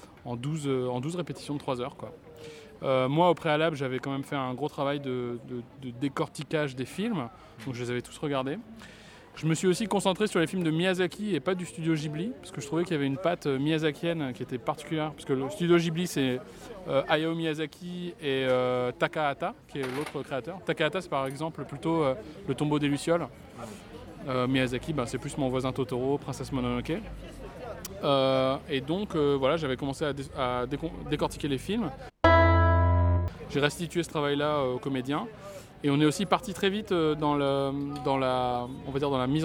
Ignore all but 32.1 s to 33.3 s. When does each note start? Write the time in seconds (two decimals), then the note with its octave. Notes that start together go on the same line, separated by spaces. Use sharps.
32.24 F2 E4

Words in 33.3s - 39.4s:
J'ai restitué ce travail-là aux comédiens. Et on est aussi parti très vite dans, la, on va dire dans la mise